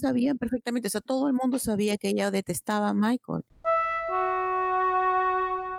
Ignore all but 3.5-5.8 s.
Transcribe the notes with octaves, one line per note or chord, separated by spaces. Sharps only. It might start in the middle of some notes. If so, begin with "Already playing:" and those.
E5
F#4